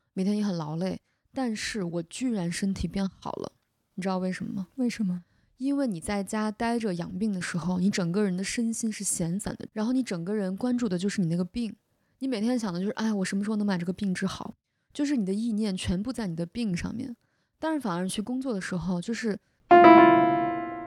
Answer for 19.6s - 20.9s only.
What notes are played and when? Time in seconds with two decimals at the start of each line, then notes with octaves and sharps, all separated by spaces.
19.71 F4
19.84 E4
19.98 F4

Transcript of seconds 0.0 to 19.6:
每天也很劳累，但是我居然身体变好了。你知道为什么吗？为什么？因为你在家待着养病的时候，你整个人的身心是闲散的，然后你整个人关注的就是你那个病，你每天想的就是，哎，我什么时候能把这个病治好？就是你的意念全部在你的病上面。但是反而去工作的时候，就是